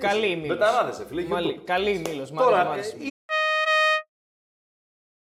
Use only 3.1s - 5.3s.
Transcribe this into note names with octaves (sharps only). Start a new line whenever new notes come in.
D#5
D#5